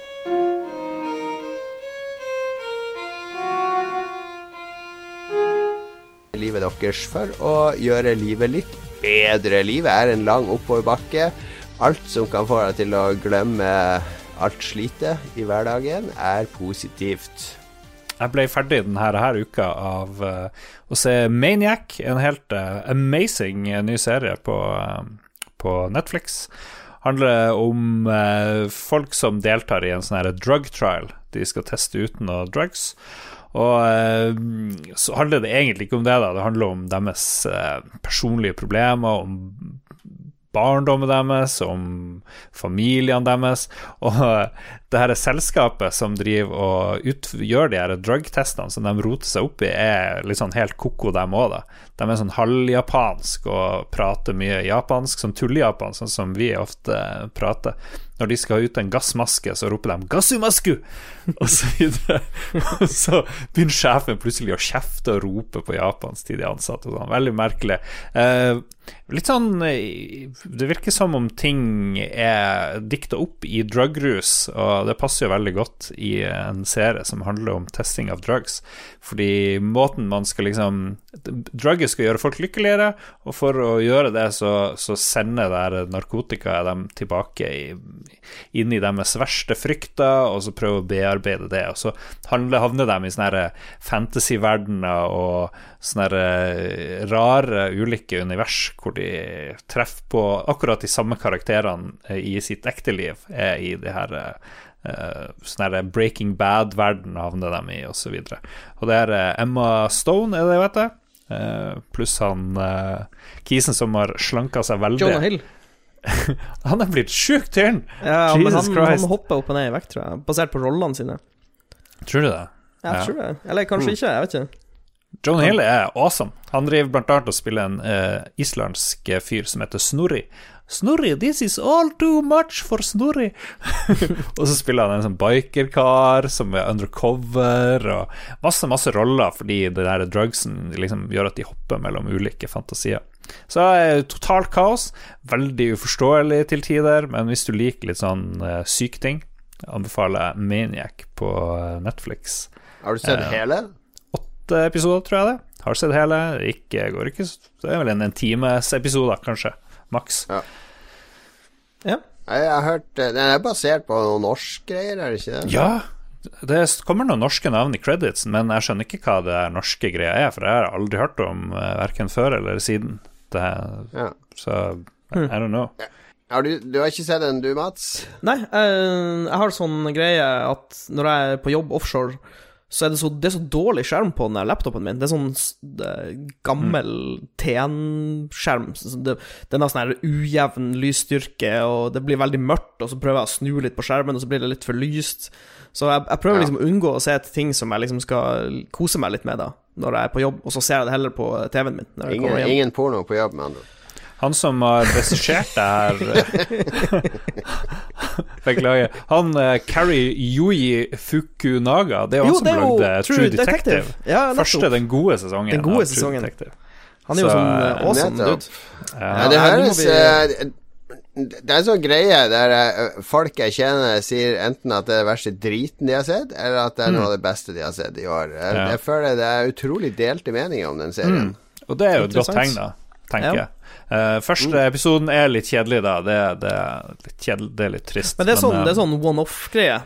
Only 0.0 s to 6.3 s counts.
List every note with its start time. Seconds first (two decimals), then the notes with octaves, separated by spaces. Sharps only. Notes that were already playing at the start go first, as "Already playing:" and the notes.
Already playing: C#5
0.25 F4
0.64 D#4 C5
1.03 A#4
1.42 C5
1.80 C#5
2.19 C5
2.58 A#4
2.97 F4
3.35 F#4
4.53 F4
5.30 G#4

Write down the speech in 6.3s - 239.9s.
i livet deres for å gjøre livet litt bedre. Livet er en lang oppoverbakke. Alt som kan få deg til å glemme alt slitet i hverdagen, er positivt. Jeg ble ferdig denne her uka av uh, å se Maniac, en helt uh, amazing ny serie på, på Netflix handler om eh, folk som deltar i en sånn her drug trial. De skal teste ut noe drugs. Og eh, så handler det egentlig ikke om det, da. Det handler om deres eh, personlige problemer, om barndommen deres, om familiene deres. Og det her selskapet som driver og gjør de her drug-testene som de roter seg opp i, er litt sånn helt ko-ko, dem òg, da. De er sånn halvjapansk og prater mye japansk, sånn tullejapansk, sånn som vi ofte prater. Når de skal ha ut en gassmaske, så roper de 'gassumasku!' og så videre. Og så begynner sjefen plutselig å kjefte og rope på japansk til de ansatte. Sånn. Veldig merkelig. Eh, litt sånn eh, Det virker som om ting er dikta opp i drugrus, og det passer jo veldig godt i en serie som handler om testing av drugs. Fordi måten man skal liksom Drugget skal gjøre folk lykkeligere, og for å gjøre det, så, så sender det narkotika dem tilbake i inn i deres verste frykter, og så prøve å bearbeide det. Og så havner de i sånne fantasyverdener og sånne rare, ulike univers hvor de treffer på akkurat de samme karakterene i sitt ekte liv, er i det her Uh, sånn Breaking Bad-verden havner de i, osv. Og, så og det er Emma Stone, er det vet? Uh, pluss han kisen som har slanka seg veldig. Jonah Hill. han er blitt sjuk, tynn! Ja, men han, han, hopper opp og ned i vekt, tror jeg. Basert på rollene sine. Tror du det? Jeg ja. tror det. Eller kanskje mm. ikke, jeg vet ikke. John Hill er awesome. Han driver blant annet og spiller en uh, islandsk fyr som heter Snorri. Snorri, this is all too much for Snorri. og så spiller han en sånn bikerkar som er undercover, og masse, masse roller fordi det der drugsen liksom gjør at de hopper mellom ulike fantasier. Så er totalt kaos. Veldig uforståelig til tider, men hvis du liker litt sånn uh, syke ting, anbefaler jeg Maniac på uh, Netflix. Har du sett uh, hele? Åtte episoder, tror jeg det. Har sett hele. Ikke, går ikke Det er vel en, en times episode, kanskje. Maks. Ja. ja. Jeg har hørt Den er basert på noen norske greier, er det ikke det? Ja, det kommer noen norske navn i credits, men jeg skjønner ikke hva det norske greia er, for jeg har aldri hørt om verken før eller siden. Det, ja. Så I don't know. Har du, du, har ikke sett den, du, Mats? Nei, jeg, jeg har sånn greie at når jeg er på jobb offshore, så er det så, det er så dårlig skjerm på den laptopen min. Det er sånn det gammel mm. TN-skjerm. Den har sånn her ujevn lysstyrke, og det blir veldig mørkt, og så prøver jeg å snu litt på skjermen, og så blir det litt for lyst. Så jeg, jeg prøver liksom å unngå å se etter ting som jeg liksom skal kose meg litt med, da når jeg er på jobb, og så ser jeg det heller på TV-en min. Ingen, ingen, porno på jobb, med andre Han som har regissert det her Beklager. Han uh, Carrie Yui Fukunaga, det er jo han som lagde True Detective. Detective. Ja, Første, den gode sesongen. Den gode sesongen. Han er jo så, sånn uh, awesome dude. Ja, ja, det høres uh, det er en sånn greie der uh, folk jeg kjenner, sier enten at det er det verste driten de har sett, eller at det er noe av det beste de har sett i år. Jeg, ja. jeg føler det er utrolig delte meninger om den serien. Mm. Og det er jo et godt tegn, da, tenker jeg. Uh, første mm. episoden er litt kjedelig, da. Det, det, er, litt kjedelig, det er litt trist. Men det er sånn, sånn one-off-greie.